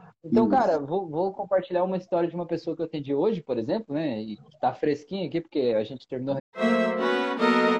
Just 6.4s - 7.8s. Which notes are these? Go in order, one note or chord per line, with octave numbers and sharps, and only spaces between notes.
F#3 A3 A#3 C5 E5
B3 C#4 F#4 B4
F#3 A#3 B3 A4 A#4 D#5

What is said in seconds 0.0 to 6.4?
Então, cara, vou, vou, compartilhar uma história de uma pessoa que eu atendi hoje, por exemplo, né? E que tá fresquinha aqui, porque a gente terminou uhum.